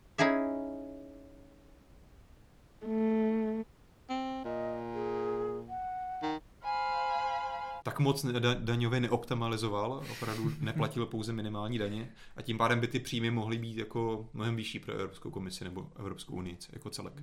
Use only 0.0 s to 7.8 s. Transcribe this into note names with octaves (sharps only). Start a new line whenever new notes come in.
C#4 D#4 E4 G#4 E5
A3
C4
A#2 D#5
G#4
F#5
D#3
C5 F5 G#5 B5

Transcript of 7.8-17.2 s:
tak moc daňově neoptimalizoval, opravdu neplatil pouze minimální daně a tím pádem by ty příjmy mohly být jako mnohem vyšší pro Evropskou komisi nebo Evropskou unii jako celek.